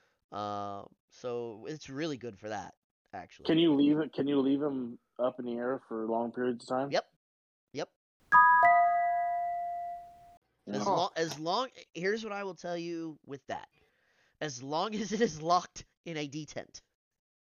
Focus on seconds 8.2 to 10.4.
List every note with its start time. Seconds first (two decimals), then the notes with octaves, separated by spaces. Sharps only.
8.32 B5 D#6 G#6
8.63 F5 B6